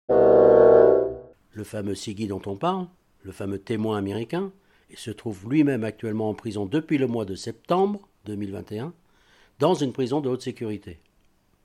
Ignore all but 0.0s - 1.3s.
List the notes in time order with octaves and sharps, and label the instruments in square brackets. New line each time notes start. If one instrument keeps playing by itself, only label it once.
[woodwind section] C2 B2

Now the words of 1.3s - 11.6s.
le fameux Siggy dont on parle, le fameux témoin américain, se trouve lui-même actuellement en prison depuis le mois de septembre 2021, dans une prison de haute sécurité.